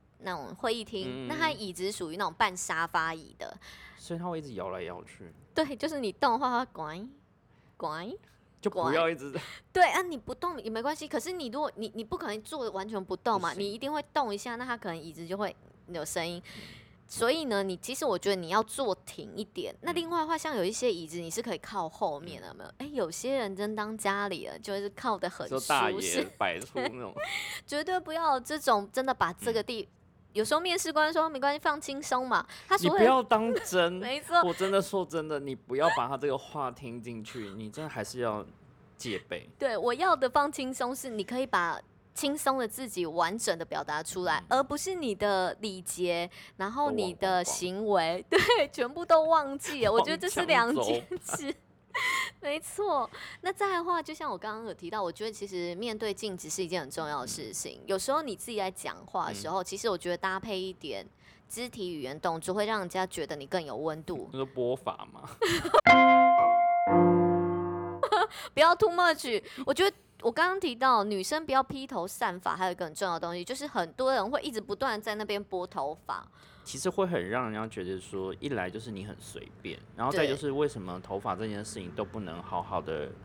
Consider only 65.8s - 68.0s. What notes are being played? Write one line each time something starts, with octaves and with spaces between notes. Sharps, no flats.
C4 F5 C6
C#6
G2 F3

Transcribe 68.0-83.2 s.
不要 too much。我觉得我刚刚提到女生不要披头散发，还有一个很重要的东西，就是很多人会一直不断地在那边拨头发。其实会很让人家觉得说，一来就是你很随便，然后再就是为什么头发这件事情都不能好好的